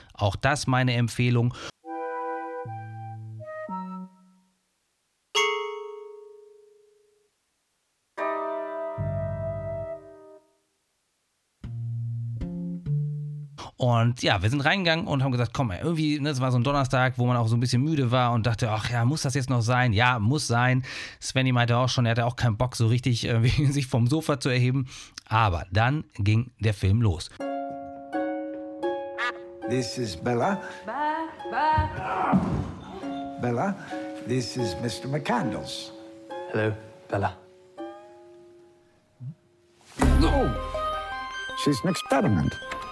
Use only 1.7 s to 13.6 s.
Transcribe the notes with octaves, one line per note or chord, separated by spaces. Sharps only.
E4 B4 G5
A2 G5
D#5
F#3 A#5 E6
G#4 A4 A#5 C#6 C7 C#7
G3 D#4 D5 E5
A1 G2 D3
A#2
F3 C#4
D3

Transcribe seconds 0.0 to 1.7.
Auch das meine Empfehlung.